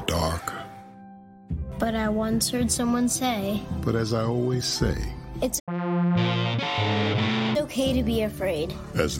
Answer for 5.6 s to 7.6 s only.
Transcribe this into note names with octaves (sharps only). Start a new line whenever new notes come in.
F3
A#2
C#4 A4
G#2
B2 A3